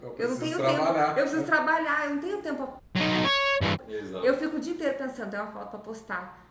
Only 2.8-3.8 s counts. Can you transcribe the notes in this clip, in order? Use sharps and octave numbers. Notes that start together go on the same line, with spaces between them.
F#3 D#4
C#5
G2 E3